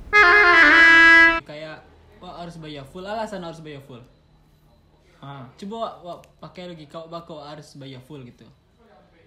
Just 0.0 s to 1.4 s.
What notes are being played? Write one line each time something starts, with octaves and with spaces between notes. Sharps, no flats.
G#4
F4
G#4
F4
E4
D4
E4